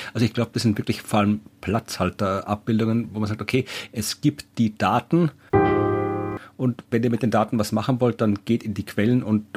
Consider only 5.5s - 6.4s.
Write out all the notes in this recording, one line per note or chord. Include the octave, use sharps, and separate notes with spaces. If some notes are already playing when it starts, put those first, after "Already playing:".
G#2 F3 G#3 G4